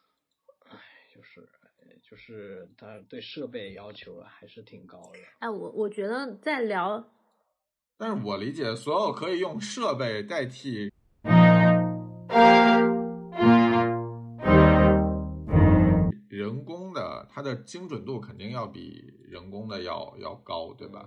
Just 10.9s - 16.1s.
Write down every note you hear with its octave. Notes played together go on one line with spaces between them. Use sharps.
A#2 F3 D#4
F3 A#3 G4 A#4 F5
A#2 A#3 F4
D#2 D#3 G3 C4 D#4
G1 F2 D#3